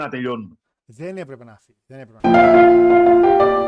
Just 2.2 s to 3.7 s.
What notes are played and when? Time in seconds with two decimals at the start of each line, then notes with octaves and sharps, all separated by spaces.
2.24 A#2 F3 G5
2.34 F5
2.44 E5
2.53 F4 F5
2.90 F4 F5
3.06 F4 F5
3.23 G4 G5
3.40 D5 D6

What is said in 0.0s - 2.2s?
να τελειώνουμε. Δεν έπρεπε να φύγει. Δεν έπρεπε